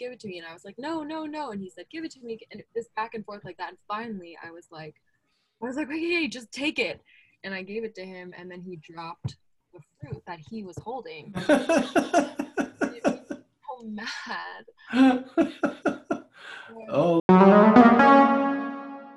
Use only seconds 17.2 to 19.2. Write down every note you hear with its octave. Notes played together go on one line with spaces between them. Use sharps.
F#3
G3
G#3
A3
B3
A#3
C#4